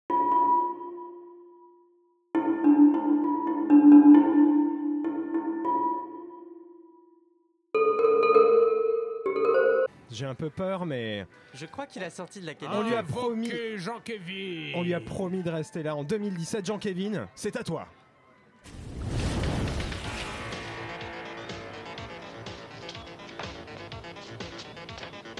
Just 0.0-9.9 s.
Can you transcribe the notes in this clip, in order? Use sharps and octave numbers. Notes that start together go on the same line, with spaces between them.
F4
F4
E4
D4
E4
F4
E4
D4
D4
E4
E4
E4
F4
A4
A#4
A4
A4
A#4
G4
A4
A#4
C5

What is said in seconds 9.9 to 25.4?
J'ai un peu peur, mais Je crois qu'il a sorti de la On qualité. lui a promis- Invoquez Jean-Kevin on lui a promis de rester là en 2017. Jean-Kévin, c'est à toi.